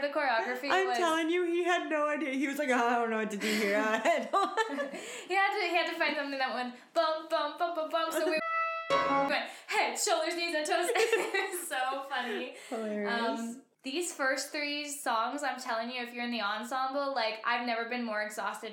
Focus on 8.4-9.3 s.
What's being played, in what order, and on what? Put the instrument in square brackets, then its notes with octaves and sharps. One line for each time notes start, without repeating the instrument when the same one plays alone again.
[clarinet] E5
[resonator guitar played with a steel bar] F2 C#5
[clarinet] C#4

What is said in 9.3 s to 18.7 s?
went head, shoulders, knees, and toes. it was so funny. Hilarious. Um, these first three songs, I'm telling you, if you're in the ensemble, like I've never been more exhausted